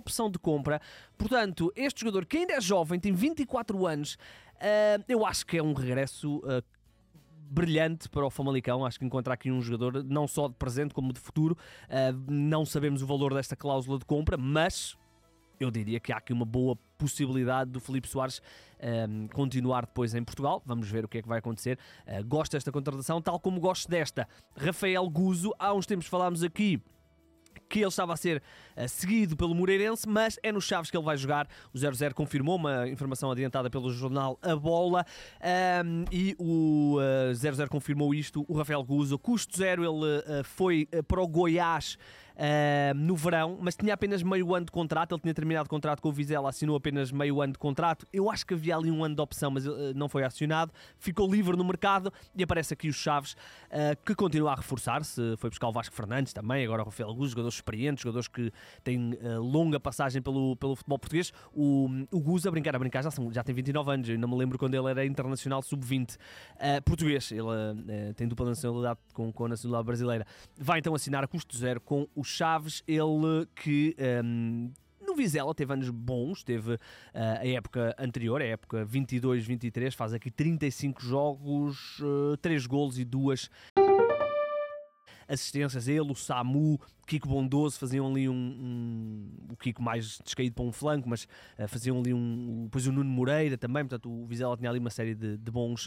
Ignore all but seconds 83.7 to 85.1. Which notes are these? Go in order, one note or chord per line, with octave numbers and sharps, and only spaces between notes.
G4
G4
A#4
D5
D5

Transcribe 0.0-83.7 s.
opção de compra. Portanto, este jogador que ainda é jovem, tem 24 anos, uh, eu acho que é um regresso brilhante para o Famalicão. Acho que encontrar aqui um jogador não só de presente como de futuro. Uh, não sabemos o valor desta cláusula de compra, mas eu diria que há aqui uma boa possibilidade do Felipe Soares um, ah, continuar depois em Portugal. Vamos ver o que é que vai acontecer. Uh, gosto desta contratação, tal como gosto desta. Rafael Guzo, há uns tempos falámos aqui que ele estava a ser uh, seguido pelo Moreirense, mas é no Chaves que ele vai jogar. O 0-0 confirmou uma informação adiantada pelo jornal A Bola um, e o 0-0 uh, confirmou isto. O Rafael Guzo, custo zero, ele uh, foi para o Goiás uh, no verão, mas tinha apenas meio ano de contrato. Ele tinha terminado o contrato com o Vizela, assinou apenas meio ano de contrato. Eu acho que havia ali um ano de opção, mas uh, não foi acionado. Ficou livre no mercado e aparece aqui o Chaves, uh, que continua a reforçar-se. Foi buscar o Vasco Fernandes também, agora o Rafael Guz, jogadores experientes, jogadores que têm longa passagem pelo, pelo futebol português. O, o Guz, a brincar, a brincar, já, são, já tem 29 anos. Eu não me lembro quando ele era internacional sub-20 português. Ele tem dupla nacionalidade com, com a nacionalidade brasileira. Vai então assinar a custo zero com o Chaves, ele que. Um, no Vizela teve anos bons, teve uh, a época anterior, a época 22-23, faz aqui 35 jogos, uh, 3 golos e 2